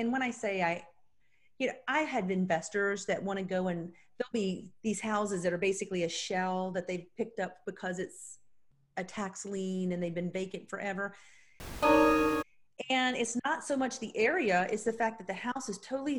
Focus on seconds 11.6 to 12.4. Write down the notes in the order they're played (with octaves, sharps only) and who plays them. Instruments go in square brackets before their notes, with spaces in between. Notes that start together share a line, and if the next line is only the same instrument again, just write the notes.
[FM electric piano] D4 [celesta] D#4 A#5 D#7 [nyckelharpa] A#4 C#5 [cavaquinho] D#6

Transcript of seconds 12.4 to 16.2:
And it's not so much the area, it's the fact that the house is totally